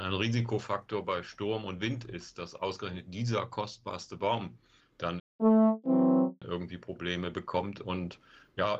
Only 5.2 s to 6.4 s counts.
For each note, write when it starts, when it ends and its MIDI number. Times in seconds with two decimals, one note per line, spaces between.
5.41 5.68 57
5.86 6.24 52
5.86 6.24 54
5.86 6.24 60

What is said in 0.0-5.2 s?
ein Risikofaktor bei Sturm und Wind ist, dass ausgerechnet dieser kostbarste Baum dann